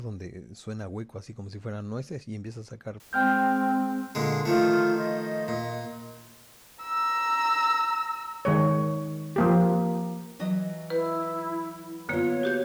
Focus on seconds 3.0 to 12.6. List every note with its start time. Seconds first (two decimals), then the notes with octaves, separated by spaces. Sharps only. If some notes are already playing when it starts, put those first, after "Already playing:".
3.13 G#3 C4 G5 F6 G6
4.15 A#2 D3 G#3
4.46 D#3 F3 A3 F4
4.98 D#5
5.48 A#2
6.83 A#5 E6
8.45 D#3 G#3 C#5
9.36 F3 A#3 G4
10.39 E3 F#3 D#5
10.90 E4 B4
12.09 D3 A#3 B3 F4 C#5
12.43 F#4 G4 G6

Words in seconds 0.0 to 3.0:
donde suena hueco, así como si fueran nueces, y empieza a sacar